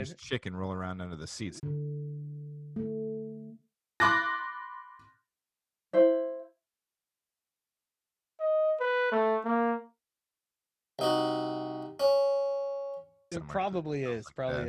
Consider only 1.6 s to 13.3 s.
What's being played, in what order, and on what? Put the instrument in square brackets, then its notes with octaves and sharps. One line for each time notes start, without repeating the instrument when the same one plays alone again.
[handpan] D3
A3
[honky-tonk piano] B5 C6 D6 F#6 A6 A#6
[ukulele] E4 C5 E5
[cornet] D#5
B4
A3
A#3
[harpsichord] C2 D#4 F#4
C#4